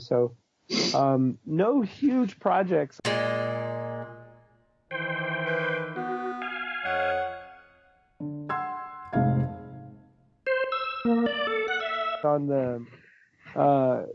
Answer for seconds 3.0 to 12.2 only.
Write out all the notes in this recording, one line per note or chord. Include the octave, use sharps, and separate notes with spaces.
A#2 G#3
D#3 E3 C5 G5
B4
B3 F#4
F5 G#5
F2 C#5 D#5 F#5
D3
F#5 C6 E6 G#6
F1 G#2 C4 F5 G#6
C5
E6
A#3
D5
A4
F#5
E5